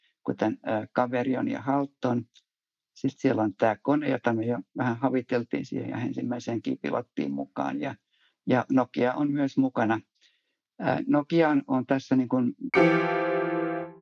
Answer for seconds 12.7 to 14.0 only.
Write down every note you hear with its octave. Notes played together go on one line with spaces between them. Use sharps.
E3 F3 G4 C#7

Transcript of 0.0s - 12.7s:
kuten Kaverion ja Halton. Sitten siellä on tämä kone, jota me jo vähän haviteltiin siihen ja ensimmäiseen pilottiin mukaan. Ja, ja Nokia on myös mukana. Nokia on, tässä, niin kuin,